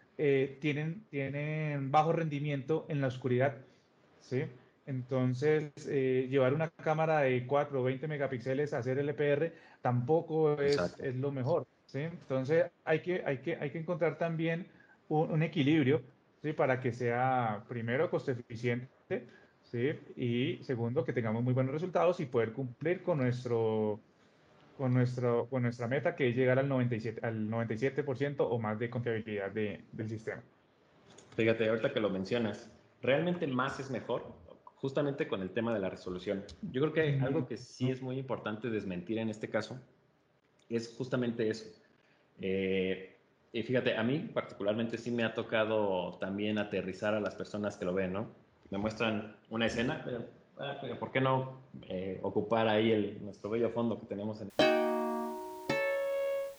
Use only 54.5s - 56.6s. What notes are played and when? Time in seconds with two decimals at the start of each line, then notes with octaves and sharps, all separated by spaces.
54.59 A#3 D#4 F#4 G#4 G5
55.70 A4 C#5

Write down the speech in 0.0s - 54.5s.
eh, tienen, tienen bajo rendimiento en la oscuridad, ¿sí? Entonces, llevar una cámara de 4 o 20 megapíxeles a hacer LPR tampoco es, es, lo mejor, ¿sí? Entonces, hay que, hay que, hay que encontrar también un, equilibrio ¿sí? para que sea, primero, coste eficiente ¿sí? y segundo, que tengamos muy buenos resultados y poder cumplir con nuestro con, nuestro, con nuestra meta que es llegar al 97%, al 97 o más de confiabilidad de, del sistema. Fíjate, ahorita que lo mencionas, realmente más es mejor, justamente con el tema de la resolución. Yo creo que algo que sí es muy importante desmentir en este caso es justamente eso. Eh, y fíjate, a mí particularmente sí me ha tocado también aterrizar a las personas que lo ven, ¿no? Me muestran una escena, pero, ah, ¿por qué no eh, ocupar ahí el, nuestro bello fondo que tenemos en